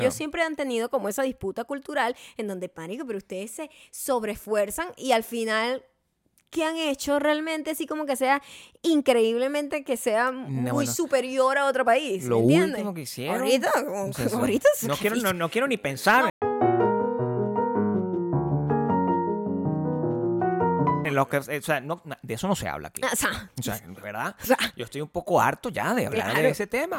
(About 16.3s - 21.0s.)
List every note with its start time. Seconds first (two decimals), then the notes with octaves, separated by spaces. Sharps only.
16.42 B3 G#4 G#5
16.61 A#2 F#4 F#5
16.80 G#3 A#4 A#5
17.00 B3
17.19 B2
17.37 G#3
17.56 B3 A#4 A#5
17.75 G#2
17.94 F#3
18.13 F3
18.33 D2
18.51 D3
18.70 A#3 G#4 G#5
18.89 F#2 A#4 A#5
19.08 F3 A#4 A#5
19.27 G#3
19.46 F#2
19.65 D#3
19.85 B3
20.03 A#2
20.23 F3
20.41 F3 F#4 F#5
20.60 F2 A#4 A#5
20.79 D3
20.87 B5